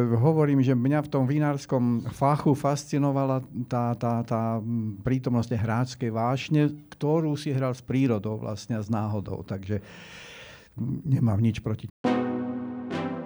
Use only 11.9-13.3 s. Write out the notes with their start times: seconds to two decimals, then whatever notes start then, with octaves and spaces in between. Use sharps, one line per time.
12.04 B2 G#3 B3 C4 D#4 F#4
12.90 G2 E3 G3 C4